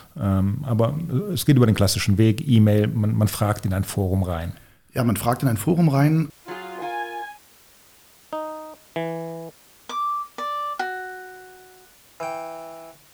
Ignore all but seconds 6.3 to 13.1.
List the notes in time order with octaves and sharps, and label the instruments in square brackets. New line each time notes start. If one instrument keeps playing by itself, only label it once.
[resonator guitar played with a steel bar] F#3 G#4 [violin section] F4
[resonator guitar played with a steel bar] F4 A#4 [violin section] G#5
[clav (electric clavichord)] D#4
E3
[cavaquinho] D6
D5
F#4
[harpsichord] E3 G5